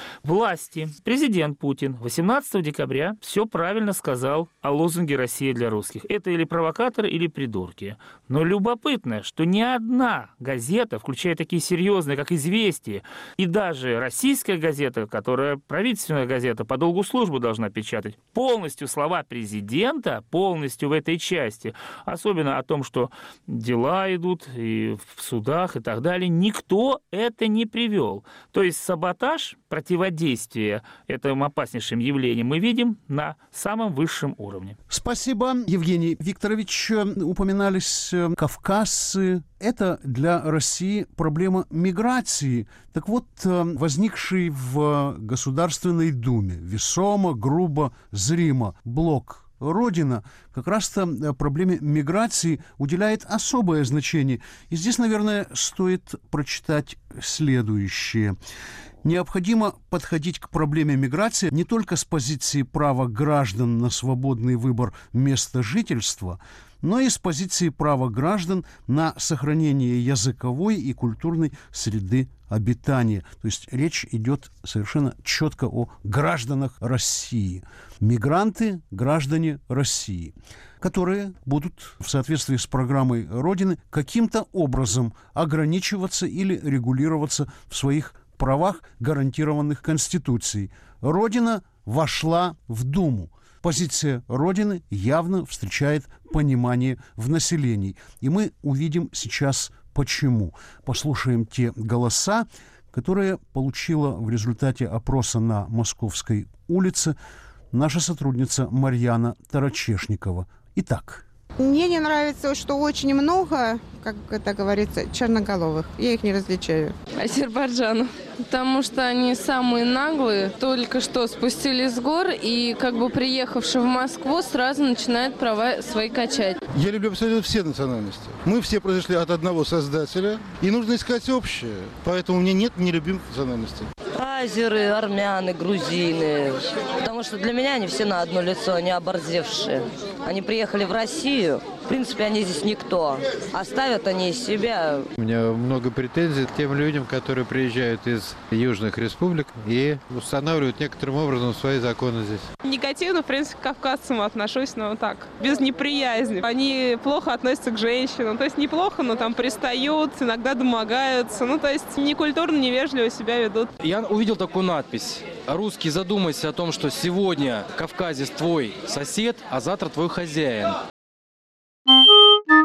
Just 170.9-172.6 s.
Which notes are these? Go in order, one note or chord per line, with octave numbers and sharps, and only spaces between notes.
C4 G7
G#4
D#4 A6